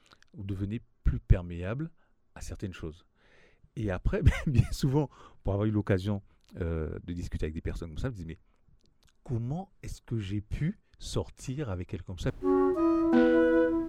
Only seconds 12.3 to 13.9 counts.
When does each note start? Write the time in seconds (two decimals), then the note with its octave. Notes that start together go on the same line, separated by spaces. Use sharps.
12.42 C#4 F#4
12.75 E4 D#5
13.13 B3 B4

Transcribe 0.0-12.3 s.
vous devenez plus perméable à certaines choses. Et après, bien souvent, pour avoir eu l'occasion euh, de discuter avec des personnes comme ça, je me dis, mais comment est-ce que j'ai pu sortir avec elle comme ça?